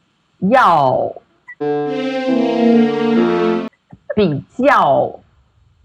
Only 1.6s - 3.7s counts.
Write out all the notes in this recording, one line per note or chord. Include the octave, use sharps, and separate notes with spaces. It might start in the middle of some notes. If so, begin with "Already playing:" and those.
Already playing: D3
C4
E3 A#3
D3 A#3
F2 A3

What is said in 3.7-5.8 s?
比较